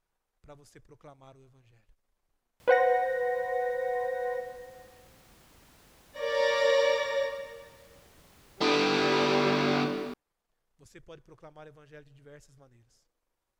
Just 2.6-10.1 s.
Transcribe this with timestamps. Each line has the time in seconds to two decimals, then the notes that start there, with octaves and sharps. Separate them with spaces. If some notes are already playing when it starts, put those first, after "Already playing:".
2.68 B4 C5 F#5 A#6
6.18 A#4 C#5 D5 A#6
8.61 D3 G3 B3 D4 E4 A4